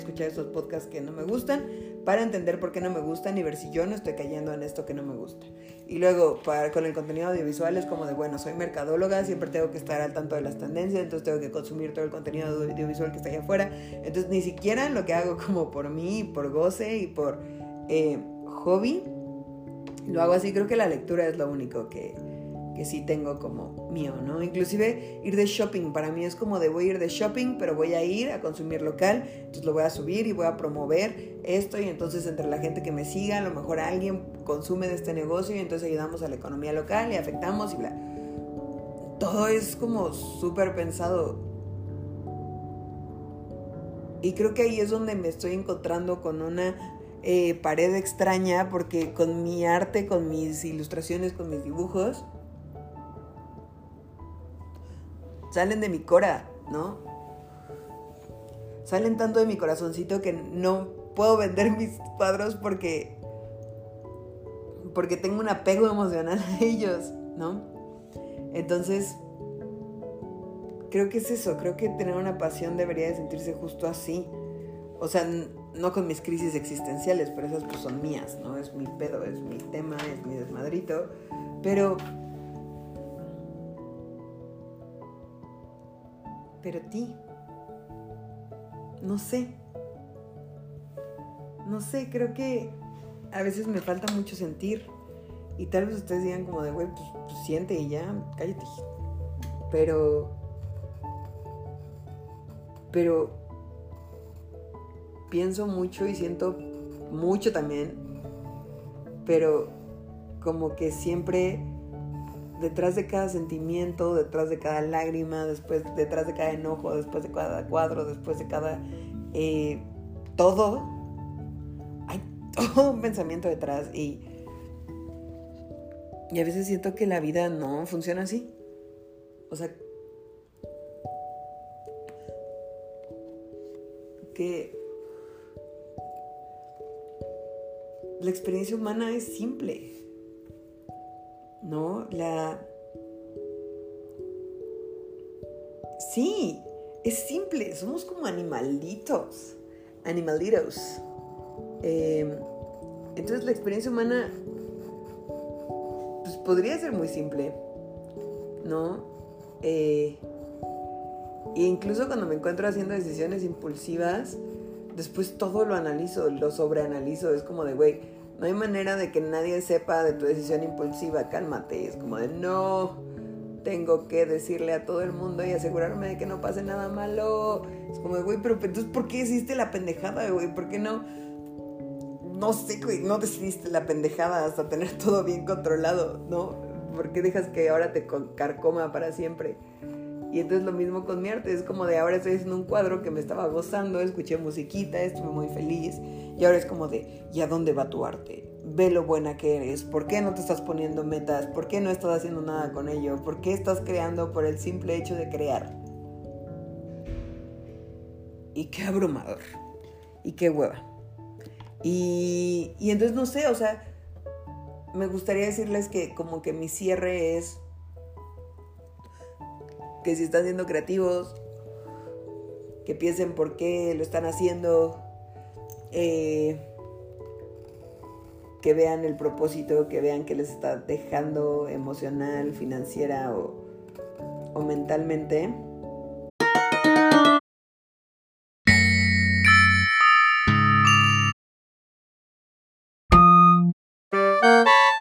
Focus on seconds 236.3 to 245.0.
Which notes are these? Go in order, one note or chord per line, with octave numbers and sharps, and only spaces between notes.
A#4
F#5
D#5
D#4
F#5
D4
E5
F#2 A3 A#6 B6 C#7
E6 A6 D7
D#6
G#2 C#3
D6 F7
F3 D#6
G3 D5
A#3 F#5 G6
C#5 A5 B5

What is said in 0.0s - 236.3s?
escuchar esos podcasts que no me gustan, para entender por qué no me gustan y ver si yo no estoy cayendo en esto que no me gusta. Y luego, para, con el contenido audiovisual es como de, bueno, soy mercadóloga, siempre tengo que estar al tanto de las tendencias, entonces tengo que consumir todo el contenido audiovisual que está allá afuera. Entonces, ni siquiera lo que hago como por mí, por goce y por eh, hobby, lo hago así. Creo que la lectura es lo único que, que sí tengo como mío, ¿no? Inclusive ir de shopping, para mí es como de voy a ir de shopping, pero voy a ir a consumir local, entonces lo voy a subir y voy a promover esto y entonces entre la gente que me siga, a lo mejor alguien consume de este negocio y entonces ayudamos a la economía local y afectamos y bla. Todo es como súper pensado. Y creo que ahí es donde me estoy encontrando con una eh, pared extraña porque con mi arte, con mis ilustraciones, con mis dibujos, salen de mi cora, ¿no? Salen tanto de mi corazoncito que no puedo vender mis cuadros porque porque tengo un apego emocional a ellos, ¿no? Entonces creo que es eso, creo que tener una pasión debería de sentirse justo así. O sea, no con mis crisis existenciales, pero esas pues son mías, ¿no? Es mi pedo, es mi tema, es mi desmadrito, pero Pero ti, no sé. No sé, creo que a veces me falta mucho sentir. Y tal vez ustedes digan como de, güey, pues, pues siente y ya, cállate. Pero... Pero... Pienso mucho y siento mucho también. Pero como que siempre detrás de cada sentimiento, detrás de cada lágrima, después, detrás de cada enojo, después de cada cuadro, después de cada eh, todo, hay todo un pensamiento detrás y, y a veces siento que la vida no funciona así. O sea, que la experiencia humana es simple. ¿No? La... Sí, es simple, somos como animalitos, animalitos. Em, entonces la experiencia humana pues podría ser muy simple, ¿no? Eh, e incluso cuando me encuentro haciendo decisiones impulsivas, después todo lo analizo, lo sobreanalizo. Es como de, güey, no hay manera de que nadie sepa de tu decisión impulsiva, cálmate. Es como de, no, tengo que decirle a todo el mundo y asegurarme de que no pase nada malo. Es como de, güey, pero entonces, ¿por qué hiciste la pendejada, güey? ¿Por qué no? No sé, güey, no decidiste la pendejada hasta tener todo bien controlado, ¿no? ¿Por qué dejas que ahora te carcoma para siempre? Y entonces lo mismo con mi arte, es como de ahora estoy haciendo un cuadro que me estaba gozando, escuché musiquita, estuve muy feliz y ahora es como de, ¿y a dónde va tu arte? Ve lo buena que eres, ¿por qué no te estás poniendo metas? ¿Por qué no estás haciendo nada con ello? ¿Por qué estás creando por el simple hecho de crear? Y qué abrumador, y qué hueva. Y, y entonces no sé, o sea, me gustaría decirles que como que mi cierre es que si están siendo creativos, que piensen por qué lo están haciendo, eh, que vean el propósito, que vean que les está dejando emocional, financiera o, mentalmente.